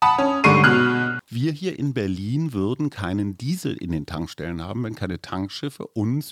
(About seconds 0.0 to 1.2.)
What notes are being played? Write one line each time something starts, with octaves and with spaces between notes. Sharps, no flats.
F#5 A5 B5 D#6
C#4
G#2 D3 G3 C#6 C7 D#7
B2 F6 F#6